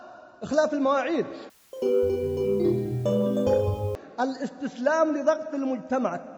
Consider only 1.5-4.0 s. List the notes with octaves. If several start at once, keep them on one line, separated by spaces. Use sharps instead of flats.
C5
B3 G4 B4
F2
G4 B4
D3
G4 B4
G#3
F4
B2 D#4 G4
B2
G#3 B4 D5
C4
D5
G2 G#4 C5
G2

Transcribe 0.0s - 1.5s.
إخلاف المواعيد.